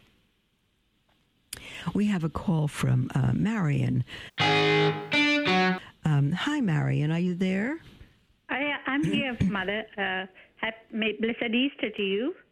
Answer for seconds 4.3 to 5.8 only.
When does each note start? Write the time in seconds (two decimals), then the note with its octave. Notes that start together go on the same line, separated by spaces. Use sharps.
4.40 D#3 G#4
5.13 D4
5.47 F#3